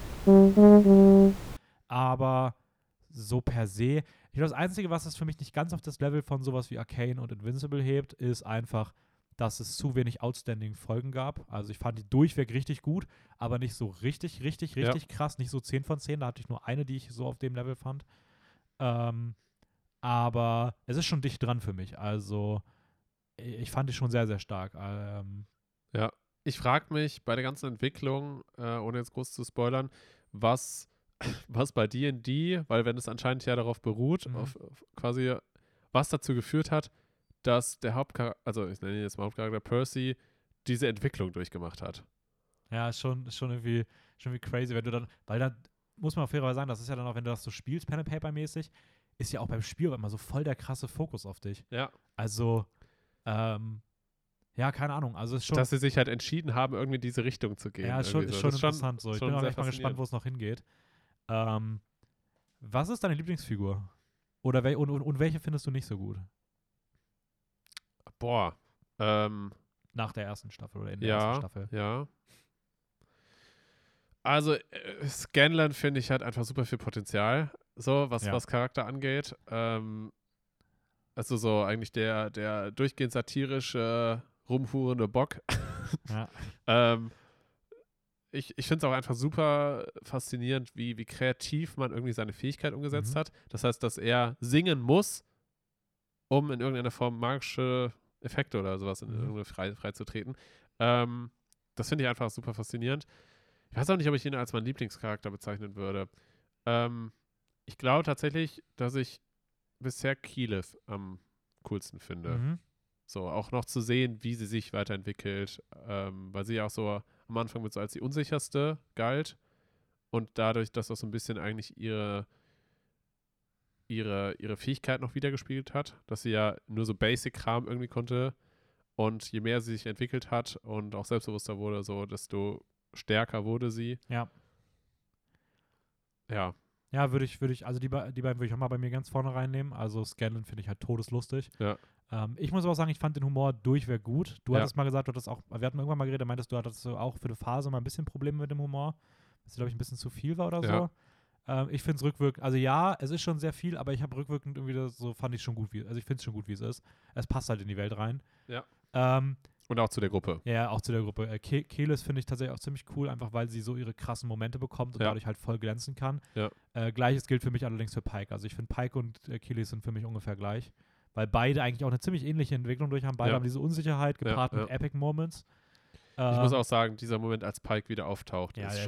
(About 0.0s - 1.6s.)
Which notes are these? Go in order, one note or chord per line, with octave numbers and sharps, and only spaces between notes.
G3
G#3
G3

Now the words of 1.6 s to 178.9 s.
Aber so per se, ich glaube, das Einzige, was es für mich nicht ganz auf das Level von sowas wie Arcane und Invincible hebt, ist einfach, dass es zu wenig outstanding Folgen gab. Also ich fand die durchweg richtig gut, aber nicht so richtig, richtig, Ja. richtig krass. Nicht so 10 von 10. Da hatte ich nur eine, die ich so auf dem Level fand. Ähm, aber es ist schon dicht dran für mich. Also ich fand die schon sehr, sehr stark. Ähm, Ich frage mich bei der ganzen Entwicklung, äh, ohne jetzt groß zu spoilern, was, was bei D&D, weil wenn es anscheinend ja darauf beruht, Mhm. auf, auf quasi, was dazu geführt hat, dass der Hauptcharakter, also ich nenne ihn jetzt mal Hauptcharakter Percy, diese Entwicklung durchgemacht hat. Ja, ist schon, ist schon irgendwie, schon irgendwie crazy, wenn du dann, weil dann muss man fairerweise sagen, das ist ja dann auch, wenn du das so spielst, Pen and Paper mäßig, ist ja auch beim Spiel immer so voll der krasse Fokus auf dich. Ja. Also, ähm, ja, keine Ahnung. Also ist schon, Dass sie sich halt entschieden haben, irgendwie in diese Richtung zu gehen. ja, ist schon, irgendwie ist so. schon interessant so. Ich schon bin auch echt mal gespannt, wo es noch hingeht. Ähm, was ist deine Lieblingsfigur? Oder wel und, und, und welche findest du nicht so gut? Boah. Ähm, Nach der ersten Staffel oder in der Ja. ersten Staffel? ja. Also, äh, Scanlan finde ich hat einfach super viel Potenzial, so, was, Ja. was Charakter angeht. Ähm, also so eigentlich der, der durchgehend satirische, rumfuhrende Bock. Ja. ähm, ich ich finde es auch einfach super faszinierend, wie, wie kreativ man irgendwie seine Fähigkeit umgesetzt Mhm. hat. Das heißt, dass er singen muss, um in irgendeiner Form magische Effekte oder sowas in Mhm. irgendeine frei, freizutreten. Ähm, das finde ich einfach super faszinierend. Ich weiß auch nicht, ob ich ihn als meinen Lieblingscharakter bezeichnen würde. Ähm, ich glaube tatsächlich, dass ich bisher Keyleth am coolsten finde. Mhm. So, auch noch zu sehen, wie sie sich weiterentwickelt, ähm, weil sie ja auch so am Anfang mit so als die unsicherste galt und dadurch, dass das so ein bisschen eigentlich ihre, ihre, ihre Fähigkeit noch wiedergespiegelt hat, dass sie ja nur so Basic-Kram irgendwie konnte und je mehr sie sich entwickelt hat und auch selbstbewusster wurde, so, desto stärker wurde sie. Ja. Ja, Ja, würde ich, würde ich, also die, die beiden würde ich auch mal bei mir ganz vorne reinnehmen. Also Scanlan finde ich halt todeslustig. Ja. Ähm, ich muss aber auch sagen, ich fand den Humor durchweg gut. Du Ja. hattest mal gesagt, du hattest auch, wir hatten irgendwann mal geredet, meintest du, hattest auch für eine Phase mal ein bisschen Probleme mit dem Humor. Das glaube ich ein bisschen zu viel war oder Ja. so. Ähm, ich finde es rückwirkend, also ja, es ist schon sehr viel, aber ich habe rückwirkend irgendwie das, so fand ich schon gut, wie, also ich finde es schon gut, wie es ist. Es passt halt in die Welt rein. Ja. Ähm, Und auch zu der Gruppe. ja, auch zu der Gruppe. Äh, Ke Kelis finde ich tatsächlich auch ziemlich cool, einfach weil sie so ihre krassen Momente bekommt und Ja. dadurch halt voll glänzen kann. Ja. Äh, Gleiches gilt für mich allerdings für Pike. Also ich finde Pike und äh, Kelis sind für mich ungefähr gleich, weil beide eigentlich auch eine ziemlich ähnliche Entwicklung durch haben. Beide Ja. haben diese Unsicherheit gepaart mit. Epic Moments. Ich Ähm, muss auch sagen, dieser Moment, als Pike wieder auftaucht, ja, ist, der schon